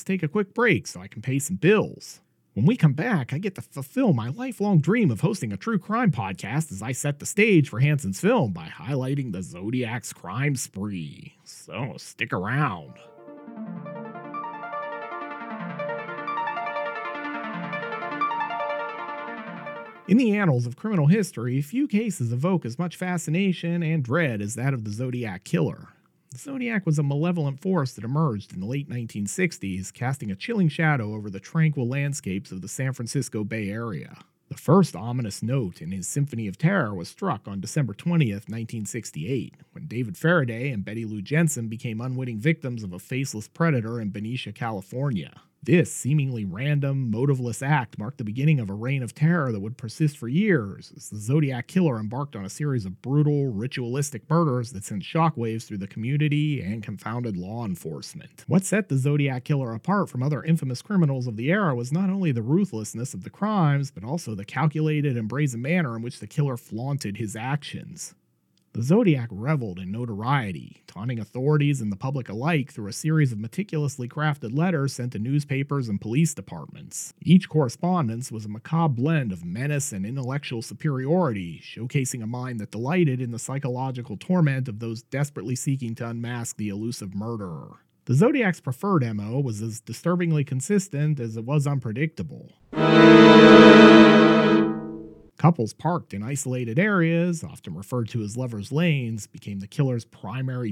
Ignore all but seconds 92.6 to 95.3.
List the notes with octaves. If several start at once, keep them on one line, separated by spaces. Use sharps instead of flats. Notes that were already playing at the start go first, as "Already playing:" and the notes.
D#3 G#3 A3 E4 B4 D#5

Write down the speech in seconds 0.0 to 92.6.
take a quick break so I can pay some bills. When we come back, I get to fulfill my lifelong dream of hosting a true crime podcast as I set the stage for Hanson's film by highlighting the Zodiac's crime spree. So stick around. In the annals of criminal history, few cases evoke as much fascination and dread as that of the Zodiac Killer. The Zodiac was a malevolent force that emerged in the late 1960s, casting a chilling shadow over the tranquil landscapes of the San Francisco Bay Area. The first ominous note in his Symphony of Terror was struck on December 20th, 1968, when David Faraday and Betty Lou Jensen became unwitting victims of a faceless predator in Benicia, California. This seemingly random, motiveless act marked the beginning of a reign of terror that would persist for years as the Zodiac Killer embarked on a series of brutal, ritualistic murders that sent shockwaves through the community and confounded law enforcement. What set the Zodiac Killer apart from other infamous criminals of the era was not only the ruthlessness of the crimes, but also the calculated and brazen manner in which the killer flaunted his actions. The Zodiac reveled in notoriety, taunting authorities and the public alike through a series of meticulously crafted letters sent to newspapers and police departments. Each correspondence was a macabre blend of menace and intellectual superiority, showcasing a mind that delighted in the psychological torment of those desperately seeking to unmask the elusive murderer. The Zodiac's preferred MO was as disturbingly consistent as it was unpredictable.